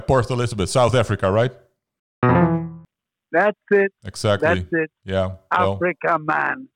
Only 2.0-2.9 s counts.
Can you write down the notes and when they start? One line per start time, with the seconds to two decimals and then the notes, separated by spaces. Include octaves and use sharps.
2.23 B2
2.29 F2
2.35 F3
2.41 E3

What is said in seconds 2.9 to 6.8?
That's it. Exactly. That's it. Yeah. Africa, well, man.